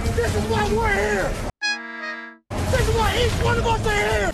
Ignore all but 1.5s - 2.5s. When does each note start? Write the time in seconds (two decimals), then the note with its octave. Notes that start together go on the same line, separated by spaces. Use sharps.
1.63 A#3 E4 G#5
2.00 D#5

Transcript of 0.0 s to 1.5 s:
This is why we're here.